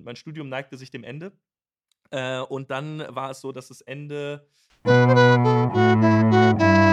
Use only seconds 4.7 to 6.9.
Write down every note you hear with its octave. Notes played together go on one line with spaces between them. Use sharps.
B2 B4
C5
B4
A4
A2 F#4
E4
F#4
G2 E4